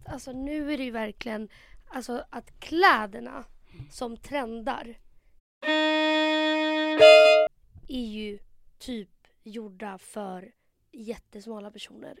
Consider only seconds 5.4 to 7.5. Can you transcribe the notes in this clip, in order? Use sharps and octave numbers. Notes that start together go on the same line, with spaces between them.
D#4
A4 D#5 F5 D#6 F#7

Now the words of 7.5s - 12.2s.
är ju typ gjorda för jättesmala personer.